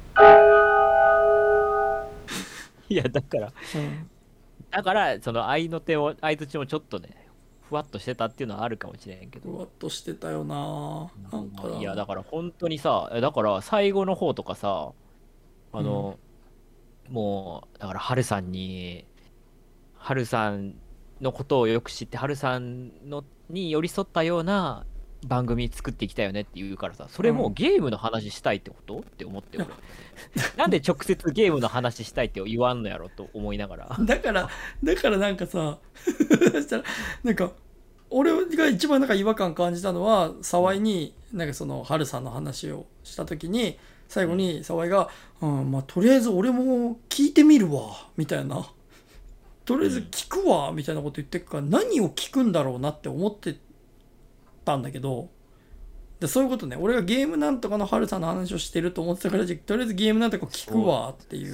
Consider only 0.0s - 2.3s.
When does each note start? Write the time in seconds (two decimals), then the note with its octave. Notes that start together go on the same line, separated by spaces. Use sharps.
0.16 G#4 D#5 E5 G5 D#6 F#6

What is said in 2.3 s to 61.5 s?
いやだからうん。だからその愛の手を相づちもちょっとねふわっとしてたっていうのはあるかもしれへんけど。ふわっとしてたよな。なんかいやだから本当にさだから最後の方とかさあの、もうだからハルさんにハルさんのことをよく知ってハルさんのに寄り添ったような番組作っていきたいよねって言うからさそれもううん。ゲームの話したいってこと？って思って俺。なんで直接ゲームの話したいって言わんのやろと思いながら。だからだからなんかさ そしたらなんか俺が一番なんか違和感感じたのは沢井になんかその春さんの話をした時に最後に沢井が「うん、まあとりあえず俺も聞いてみるわ」みたいな「とりあえず聞くわ」みたいなこと言ってくから何を聞くんだろうなって思ってたんだけどでそういうことね。俺がゲームなんとかの春さんの話をしてると思ってたからじゃとりあえずゲームなんとか聞くわっていう。